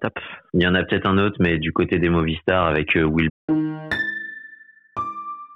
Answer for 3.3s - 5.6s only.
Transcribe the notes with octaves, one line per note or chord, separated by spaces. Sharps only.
D#3
A6
D6